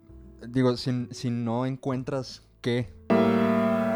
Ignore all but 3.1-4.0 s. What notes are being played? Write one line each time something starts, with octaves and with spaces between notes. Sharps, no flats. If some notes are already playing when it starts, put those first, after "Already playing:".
Already playing: A2 G3 A#3 E5